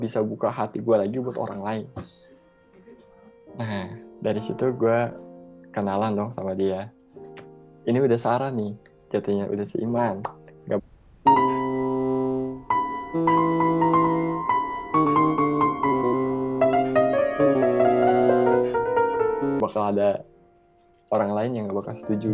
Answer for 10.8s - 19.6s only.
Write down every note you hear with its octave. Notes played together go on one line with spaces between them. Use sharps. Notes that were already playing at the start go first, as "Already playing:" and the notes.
C#3 A#5
C3 B5
B5
E3
B5
C6
B5
A#5
C6
B5
B5
D#3 C#6
D3 C#6
D#3 C6
D3 C#6
C6
C#3 B5
C3
B2
C3
E5
F5
D#5
C#5
D5
D3 C#5
C#3
C3
B2 E5
E5
F5
F5
F#5
C5
A#4
B4
A#4
B4
A#4
A#4
A4
C#3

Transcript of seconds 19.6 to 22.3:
bakal ada orang lain yang gak bakal setuju